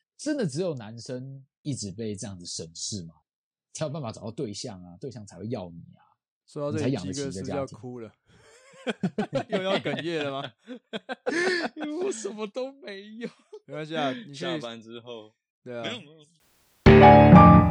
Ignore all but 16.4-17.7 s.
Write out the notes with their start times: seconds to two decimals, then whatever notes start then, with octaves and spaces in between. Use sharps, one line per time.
16.86 D2 A2 D3 G4
17.00 D5 F#5 G#5
17.32 F2 G#5 D6